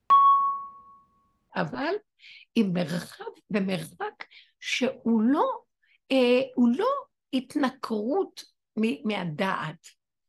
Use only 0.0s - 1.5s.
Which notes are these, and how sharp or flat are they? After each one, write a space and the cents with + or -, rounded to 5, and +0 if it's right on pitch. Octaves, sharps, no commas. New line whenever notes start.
C#6 +0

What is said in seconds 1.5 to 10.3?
אבל עם מרחב ומרחק שהוא לא, אה, הוא לא התנכרות מהדעת,